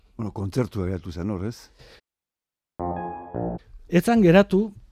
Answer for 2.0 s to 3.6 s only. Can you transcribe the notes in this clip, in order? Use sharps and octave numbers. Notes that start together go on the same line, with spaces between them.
F2
G#5
A#1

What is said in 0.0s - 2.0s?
Bueno, kontzertu egatu zen hor, ez?